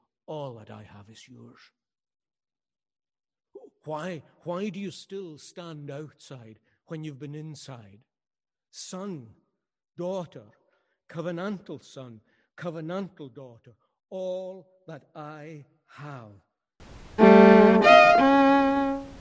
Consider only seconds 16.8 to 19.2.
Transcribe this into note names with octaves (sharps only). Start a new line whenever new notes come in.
G3 A3
D#5 F5
C#4